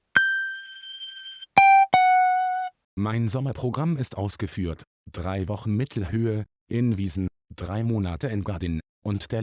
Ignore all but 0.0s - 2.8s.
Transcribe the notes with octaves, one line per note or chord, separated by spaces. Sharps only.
G6
G5
F#5